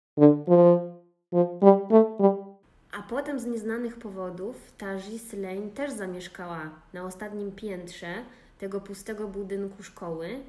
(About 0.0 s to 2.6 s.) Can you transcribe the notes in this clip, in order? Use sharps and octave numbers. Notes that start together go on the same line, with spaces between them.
D3
F3
F3
G3
A3
G3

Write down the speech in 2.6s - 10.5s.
A potem z nieznanych powodów ta Ghislaine też zamieszkała na ostatnim piętrze tego pustego budynku szkoły,